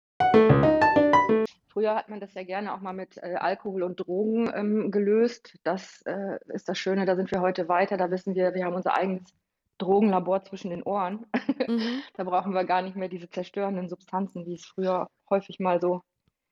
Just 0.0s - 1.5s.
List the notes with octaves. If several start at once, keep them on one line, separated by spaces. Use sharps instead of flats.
F#5
A3
C#2
D#4
A5
D4
B5
A3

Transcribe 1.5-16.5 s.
Früher hat man das ja gerne auch mal mit äh, Alkohol und Drogen ähm, gelöst. Das äh, ist das Schöne, da sind wir heute weiter. Da wissen wir, wir haben unser eigenes Drogenlabor zwischen den Ohren. Mhm. Da brauchen wir gar nicht mehr diese zerstörenden Substanzen, wie es früher häufig mal so